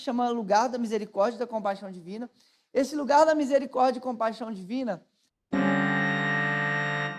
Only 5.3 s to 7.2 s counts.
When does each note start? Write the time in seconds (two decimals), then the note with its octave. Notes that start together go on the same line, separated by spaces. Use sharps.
5.53 D3 F3 G3 C4 C#4 A#6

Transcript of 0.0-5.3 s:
chama lugar da misericórdia e da compaixão divina. Esse lugar da misericórdia e compaixão divina